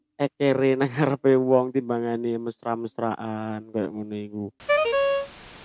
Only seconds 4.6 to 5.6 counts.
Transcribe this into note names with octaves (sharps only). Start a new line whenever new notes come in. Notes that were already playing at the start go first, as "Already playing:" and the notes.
D5
D#5
A#4
C#5